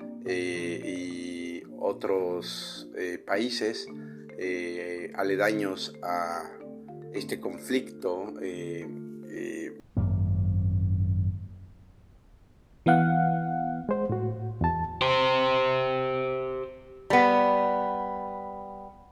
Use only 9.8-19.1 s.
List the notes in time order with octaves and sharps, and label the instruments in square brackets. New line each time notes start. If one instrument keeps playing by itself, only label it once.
[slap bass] G#1 F#2 A#3
[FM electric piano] E3 B3 F5 F#5
[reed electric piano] G#3 C5
A2 F#4
E2 A5
[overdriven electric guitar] G4 C5
[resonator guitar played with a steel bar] G3 B3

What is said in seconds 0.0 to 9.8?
eh, y otros eh, países eh, aledaños a este conflicto, eh,